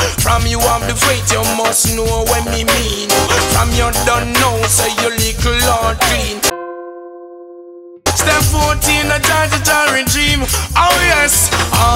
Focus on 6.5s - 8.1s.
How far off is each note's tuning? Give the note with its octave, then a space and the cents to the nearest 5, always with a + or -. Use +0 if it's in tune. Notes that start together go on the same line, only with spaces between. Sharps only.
F4 +0 C5 -30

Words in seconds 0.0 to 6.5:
From you have the faith, you must know what me mean. From you don't know, say you little or clean.